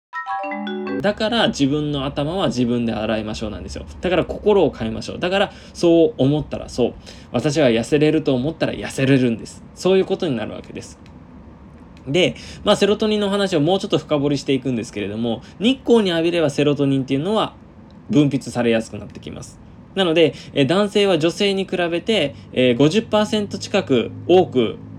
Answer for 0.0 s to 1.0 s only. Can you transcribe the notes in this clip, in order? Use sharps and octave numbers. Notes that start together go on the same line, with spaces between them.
B5 E6 A#6
G5 B5 C#6 G#6
D4 D5
G#3
F#4
A2 C#4 G4 B4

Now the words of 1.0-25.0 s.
だから自分の頭は自分で洗いましょうなんですよ。だから心を変えましょう。だからそう思ったらそう。私は痩せれると思ったら痩せれるんです。そういうことになるわけです。で、まあ、セロトニンの話をもうちょっと深掘りしていくんですけれども、日光に浴びればセロトニンっていうのは分泌されやすくなってきます。なので、え男性は女性に比べて、え50%近く多く